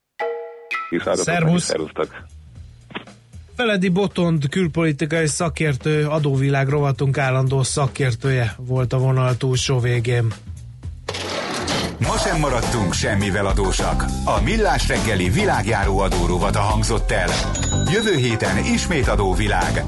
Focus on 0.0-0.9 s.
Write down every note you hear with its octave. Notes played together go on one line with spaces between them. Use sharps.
A#4 E5 G#5 B6
E6 B6 C7 D7 D#7